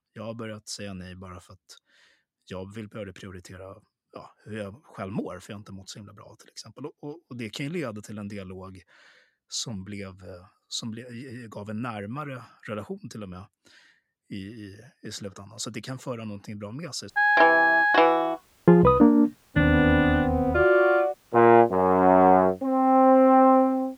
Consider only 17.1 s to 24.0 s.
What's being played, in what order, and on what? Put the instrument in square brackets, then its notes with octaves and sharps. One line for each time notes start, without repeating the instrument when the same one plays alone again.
[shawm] G#5
[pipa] C3 E3
E3 F#4
[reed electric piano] F3 F4 G#4
C2 B4 D#6
A#3 D4
[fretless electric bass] E1 D#2 D#3 [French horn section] B3 C4 [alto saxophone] D4
[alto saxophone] F4 [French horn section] F#4 D5
[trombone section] A#2
F#2
C4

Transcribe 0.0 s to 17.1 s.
Jag har börjat säga nej bara för att jag vill börja prioritera ja, hur jag själv mår, för jag har inte mått så himla bra till exempel. Och, och det kan ju leda till en dialog som, blev, eh, som blev, gav en närmare relation till och med i, i, i slutändan. Så det kan föra någonting bra med sig.